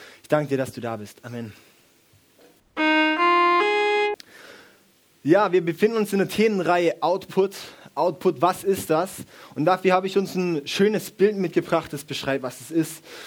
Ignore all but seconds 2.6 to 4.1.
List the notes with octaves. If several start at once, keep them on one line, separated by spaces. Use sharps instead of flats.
D#4
F4
G#4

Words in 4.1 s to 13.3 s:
Ja, wir befinden uns in der Themenreihe Output. Output, was ist das? Und dafür habe ich uns ein schönes Bild mitgebracht, das beschreibt, was es ist.